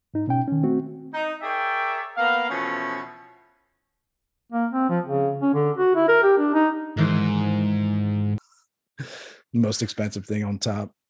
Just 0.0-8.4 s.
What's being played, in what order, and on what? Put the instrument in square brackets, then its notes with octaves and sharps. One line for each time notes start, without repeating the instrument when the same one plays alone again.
[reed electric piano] G#2 D#4
B2 C#4 G5
D#3 C#4
A3 C4 F#4
[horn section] D#4
G#4 A#4 C#5 D5 E5 G5
A#3 B3 A#4 F5
B2 E3 F3 A3 C#4
[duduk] A#3
C4
F3
C#3
C#4
D3
F#4
E4
A#4
G4
D4
D#4
[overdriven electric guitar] G#2 [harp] D#3 E3 C5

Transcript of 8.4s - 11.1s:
the most expensive thing on top.